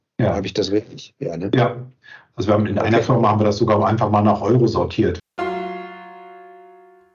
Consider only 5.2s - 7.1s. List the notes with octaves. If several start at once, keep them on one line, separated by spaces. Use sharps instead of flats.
F#3 F4 C6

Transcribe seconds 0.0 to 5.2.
Ja. Habe ich das richtig? Ja, ne? ja, also wir haben in einer Firma haben wir das sogar einfach mal nach Euro sortiert.